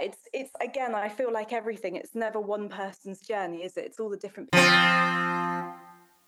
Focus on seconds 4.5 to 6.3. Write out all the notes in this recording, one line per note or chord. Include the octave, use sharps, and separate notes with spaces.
F3 C4